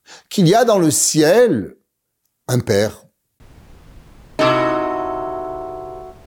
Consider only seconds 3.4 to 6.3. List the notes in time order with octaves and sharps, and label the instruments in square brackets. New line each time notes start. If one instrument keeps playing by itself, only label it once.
[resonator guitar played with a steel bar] C3 D#4 [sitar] E4 F#4 A4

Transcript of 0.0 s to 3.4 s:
qu'il y a dans le ciel un père,